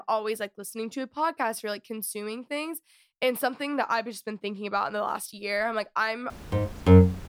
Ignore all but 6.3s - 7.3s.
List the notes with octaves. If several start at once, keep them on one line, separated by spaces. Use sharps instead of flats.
G#2
F#2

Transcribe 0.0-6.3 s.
always like listening to a podcast or like consuming things. And something that I've just been thinking about in the last year, I'm like I'm